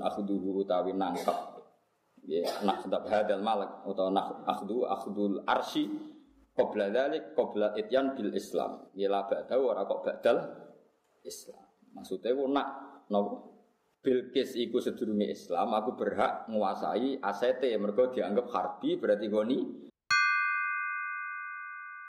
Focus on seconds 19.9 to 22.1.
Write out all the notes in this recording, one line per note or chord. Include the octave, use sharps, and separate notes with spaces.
D6 F#6 G6 C7 D#7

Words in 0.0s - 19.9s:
akhduhu utawi nangkep. Ya, nak sedap hadal malak utawa nak akhdu akhdul arsi Qabla dzalik qabla ityan bil Islam. Ya la ora kok badal Islam. Maksudnya ku nak napa? Bilqis iku sedurunge Islam, aku berhak menguasai asete mergo dianggap harbi berarti goni